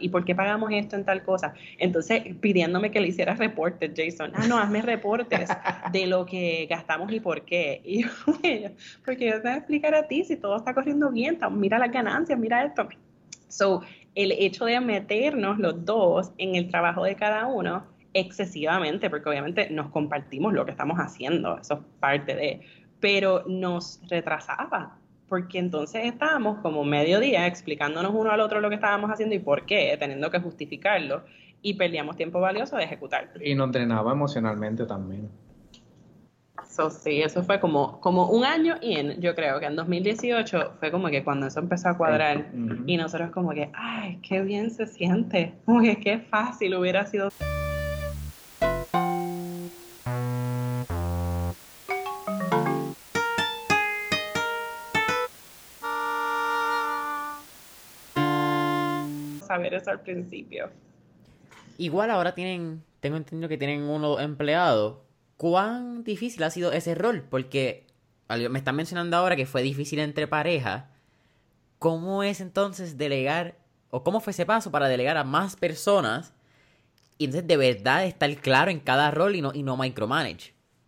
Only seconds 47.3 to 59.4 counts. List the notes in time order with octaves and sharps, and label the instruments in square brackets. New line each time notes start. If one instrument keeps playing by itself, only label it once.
[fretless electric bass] D2 [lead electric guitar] D5
[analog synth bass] F#1 [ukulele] F4 B4 E5
[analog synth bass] F3 [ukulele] F4 F#5 G5
[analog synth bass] B2
F2
[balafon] G4 F#5
G#5 C#6
G3
F3
D3 A#3 F4 A4 A#5 B5
C#4 F4 G4
[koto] A#4
A5
G#4
D#5
A#4
A4
B4
[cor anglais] D4 [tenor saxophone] A#4
[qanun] D3 [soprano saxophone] F4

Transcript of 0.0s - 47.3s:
¿Y por qué pagamos esto en tal cosa? Entonces pidiéndome que le hiciera reportes, Jason. Ah, no, hazme reportes de lo que gastamos y por qué. Y yo, porque yo te voy a explicar a ti si todo está corriendo bien, mira las ganancias, mira esto. So, el hecho de meternos los dos en el trabajo de cada uno excesivamente, porque obviamente nos compartimos lo que estamos haciendo, eso es parte de, pero nos retrasaba, porque entonces estábamos como medio día explicándonos uno al otro lo que estábamos haciendo y por qué, teniendo que justificarlo, y perdíamos tiempo valioso de ejecutar. Y nos drenaba emocionalmente también. So, sí, eso fue como, como un año y en, yo creo que en 2018 fue como que cuando eso empezó a cuadrar y nosotros como que, ay, qué bien se siente, como que qué fácil hubiera sido